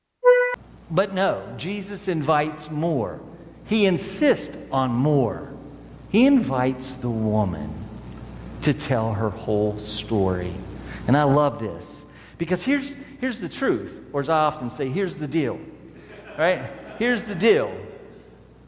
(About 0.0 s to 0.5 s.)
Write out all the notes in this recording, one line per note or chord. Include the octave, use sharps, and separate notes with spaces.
B4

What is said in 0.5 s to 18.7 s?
But no, Jesus invites more. He insists on more. He invites the woman to tell her whole story. And I love this because here's, here's the truth, or as I often say, here's the deal. Right? Here's the deal.